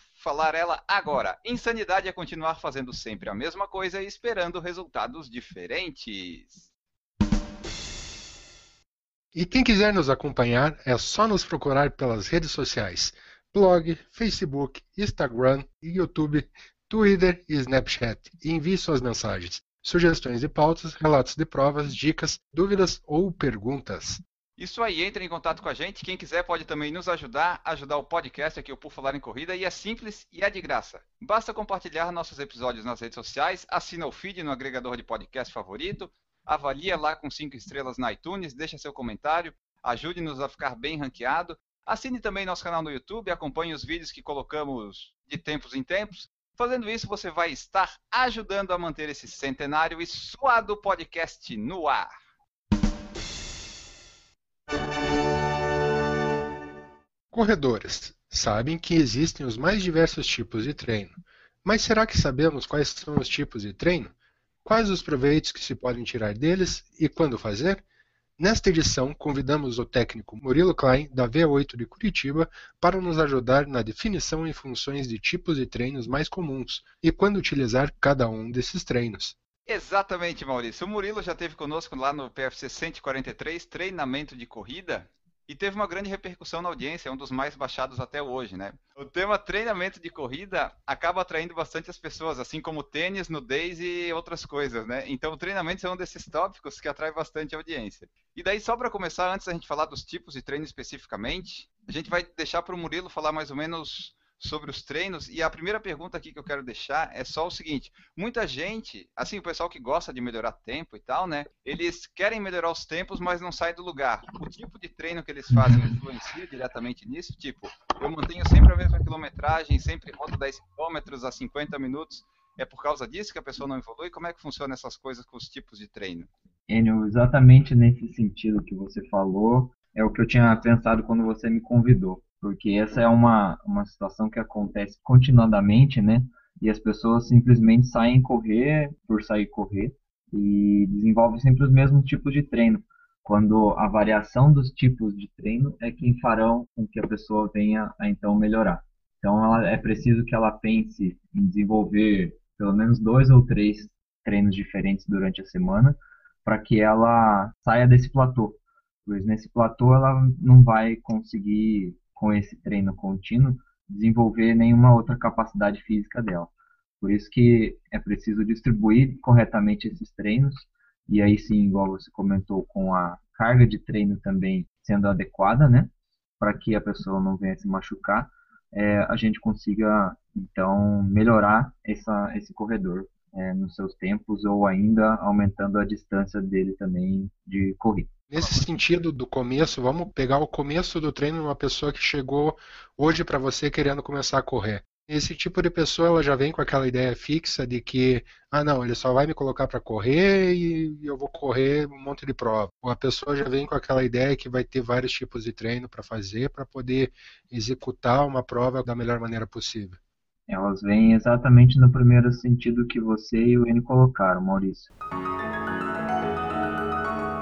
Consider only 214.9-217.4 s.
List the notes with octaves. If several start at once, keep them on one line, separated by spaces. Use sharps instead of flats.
D#6
F#2 C#6
D#6
E3 A3 A6
G#6
F#2 F#6
E6
E3 A3 E6
F#5
E2 F#5
D#6
D#3 A3 D#4 E6
F#6
E2 F#6
D#6
D#3 A3 D#4 C#6
C#6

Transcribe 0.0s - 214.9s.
falar ela agora. Insanidade é continuar fazendo sempre a mesma coisa e esperando resultados diferentes. E quem quiser nos acompanhar é só nos procurar pelas redes sociais: blog, Facebook, Instagram, YouTube, Twitter e Snapchat e envie suas mensagens, sugestões de pautas, relatos de provas, dicas, dúvidas ou perguntas. Isso aí, entre em contato com a gente. Quem quiser pode também nos ajudar, ajudar o podcast aqui, o Por Falar em Corrida, e é simples e é de graça. Basta compartilhar nossos episódios nas redes sociais, assina o feed no agregador de podcast favorito, avalia lá com 5 estrelas na iTunes, deixa seu comentário, ajude-nos a ficar bem ranqueado. Assine também nosso canal no YouTube, acompanhe os vídeos que colocamos de tempos em tempos. Fazendo isso, você vai estar ajudando a manter esse centenário e suado podcast no ar. Corredores sabem que existem os mais diversos tipos de treino, mas será que sabemos quais são os tipos de treino? Quais os proveitos que se podem tirar deles e quando fazer? Nesta edição, convidamos o técnico Murilo Klein, da V8 de Curitiba, para nos ajudar na definição e funções de tipos de treinos mais comuns e quando utilizar cada um desses treinos. Exatamente, Maurício. O Murilo já esteve conosco lá no PFC 143, treinamento de corrida, e teve uma grande repercussão na audiência, é um dos mais baixados até hoje, né? O tema treinamento de corrida acaba atraindo bastante as pessoas, assim como tênis, nudez e outras coisas, né? Então o treinamento é um desses tópicos que atrai bastante audiência. E daí, só para começar, antes da gente falar dos tipos de treino especificamente, a gente vai deixar para o Murilo falar mais ou menos sobre os treinos. E a primeira pergunta aqui que eu quero deixar é só o seguinte: muita gente, assim, o pessoal que gosta de melhorar tempo e tal, né? Eles querem melhorar os tempos, mas não saem do lugar. O tipo de treino que eles fazem influencia diretamente nisso? Tipo, eu mantenho sempre a mesma quilometragem, sempre rodo 10 km a 50 minutos. É por causa disso que a pessoa não evolui? Como é que funciona essas coisas com os tipos de treino? Enio, exatamente nesse sentido que você falou, é o que eu tinha pensado quando você me convidou porque essa é uma, uma situação que acontece continuadamente, né? E as pessoas simplesmente saem correr por sair correr e desenvolvem sempre os mesmos tipos de treino, quando a variação dos tipos de treino é quem farão com que a pessoa venha a então melhorar. Então ela, é preciso que ela pense em desenvolver pelo menos dois ou três treinos diferentes durante a semana para que ela saia desse platô. Pois nesse platô ela não vai conseguir com esse treino contínuo, desenvolver nenhuma outra capacidade física dela. Por isso que é preciso distribuir corretamente esses treinos, e aí sim, igual você comentou, com a carga de treino também sendo adequada, né, para que a pessoa não venha se machucar, é, a gente consiga, então, melhorar essa, esse corredor é, nos seus tempos ou ainda aumentando a distância dele também de corrida. Nesse sentido do começo, vamos pegar o começo do treino de uma pessoa que chegou hoje para você querendo começar a correr. Esse tipo de pessoa ela já vem com aquela ideia fixa de que, ah, não, ele só vai me colocar para correr e eu vou correr um monte de prova. Ou a pessoa já vem com aquela ideia que vai ter vários tipos de treino para fazer para poder executar uma prova da melhor maneira possível. Elas vêm exatamente no primeiro sentido que você e o N colocaram, Maurício.